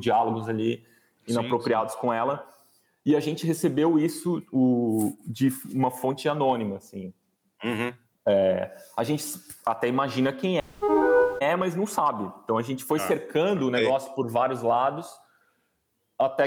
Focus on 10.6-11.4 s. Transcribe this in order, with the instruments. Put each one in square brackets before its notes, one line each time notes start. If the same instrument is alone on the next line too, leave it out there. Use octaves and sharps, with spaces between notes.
[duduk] G#4
D#4
G4
B4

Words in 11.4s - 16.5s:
é, mas não sabe. Então a gente foi Ah, cercando o negócio por vários lados, até